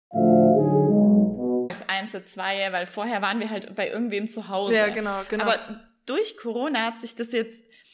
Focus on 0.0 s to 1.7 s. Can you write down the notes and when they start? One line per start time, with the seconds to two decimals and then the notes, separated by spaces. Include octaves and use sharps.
0.14 A2 D3 F3 F#4 E5 F5
0.55 D3 F#3 D#4 G#4
0.89 B1 G#3
1.37 B2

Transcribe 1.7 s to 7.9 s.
ist, eins zu zwei, weil vorher waren wir halt bei irgendwem zu Hause. Ja, genau, genau. Aber durch Corona hat sich das jetzt,